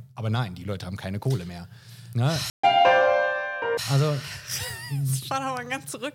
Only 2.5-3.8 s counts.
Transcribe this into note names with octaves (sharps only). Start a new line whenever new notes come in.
F5 G5
C5 D5
A#4